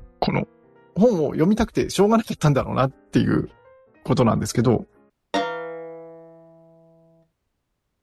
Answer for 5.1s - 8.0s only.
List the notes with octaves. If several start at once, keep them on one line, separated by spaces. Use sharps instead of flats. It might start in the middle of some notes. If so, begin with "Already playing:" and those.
E3 F3 F5 A#5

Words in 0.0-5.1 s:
この、本を読みたくてしょうがなかったんだろうなっていうことなんですけど、